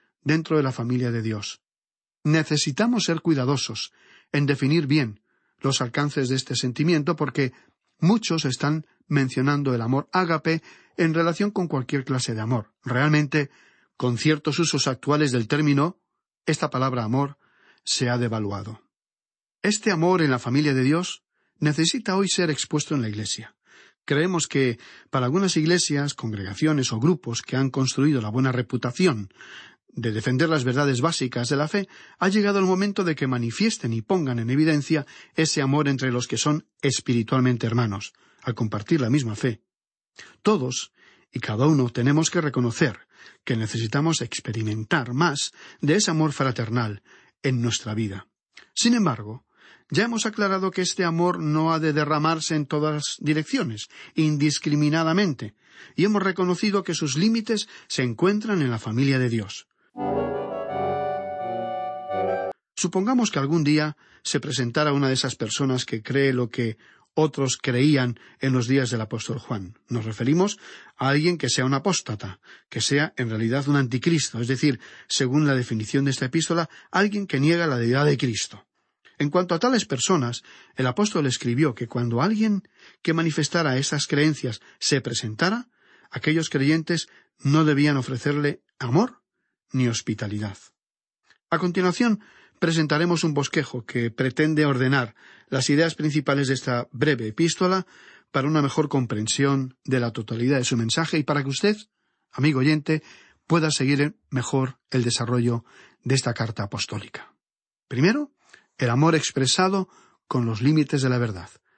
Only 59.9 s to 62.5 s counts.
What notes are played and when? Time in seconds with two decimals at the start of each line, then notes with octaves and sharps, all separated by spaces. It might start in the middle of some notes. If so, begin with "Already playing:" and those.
59.97 E2 C#3 G3 B3 D4
60.15 A#4 C#5
60.32 B4 D5
60.50 C#5 E5
60.67 F#2 C#3 G3 D5 F#5
61.38 A#2 F#3 D5 F#5
62.09 G2 F#3 D5 F#5
62.27 E5 G5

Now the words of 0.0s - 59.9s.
dentro de la familia de Dios. Necesitamos ser cuidadosos en definir bien los alcances de este sentimiento porque muchos están mencionando el amor ágape en relación con cualquier clase de amor. Realmente, con ciertos usos actuales del término, esta palabra amor se ha devaluado. Este amor en la familia de Dios necesita hoy ser expuesto en la Iglesia. Creemos que para algunas iglesias, congregaciones o grupos que han construido la buena reputación de defender las verdades básicas de la fe, ha llegado el momento de que manifiesten y pongan en evidencia ese amor entre los que son espiritualmente hermanos, al compartir la misma fe. Todos y cada uno tenemos que reconocer que necesitamos experimentar más de ese amor fraternal en nuestra vida. Sin embargo, ya hemos aclarado que este amor no ha de derramarse en todas direcciones, indiscriminadamente, y hemos reconocido que sus límites se encuentran en la familia de Dios.